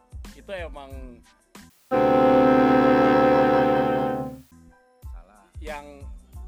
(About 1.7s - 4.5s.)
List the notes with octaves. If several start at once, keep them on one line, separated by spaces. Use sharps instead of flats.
D2 C3 B3 C4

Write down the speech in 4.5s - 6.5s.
salah yang